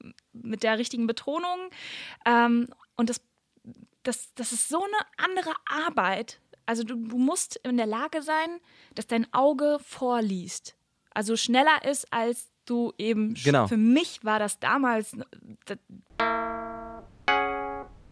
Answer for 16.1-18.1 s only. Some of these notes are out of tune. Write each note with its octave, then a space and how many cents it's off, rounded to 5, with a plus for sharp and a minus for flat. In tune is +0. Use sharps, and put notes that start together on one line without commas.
A#3 -40 E4 +0
C#4 +0 G#4 +0 F#5 +0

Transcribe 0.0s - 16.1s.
mit der richtigen Betonung. Ähm, und das, das, das ist so eine andere Arbeit. Also du, du musst in der Lage sein, dass dein Auge vorliest. Also schneller ist, als du eben. Genau. Für mich war das damals der,